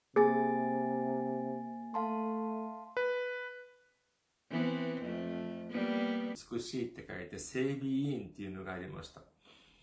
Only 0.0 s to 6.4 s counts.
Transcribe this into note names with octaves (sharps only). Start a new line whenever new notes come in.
C3 A#3 G#4 G#5 A6
A3 F5 A5 C6
B4
E3 B3 C4
F2 A3
G3 A#3 B3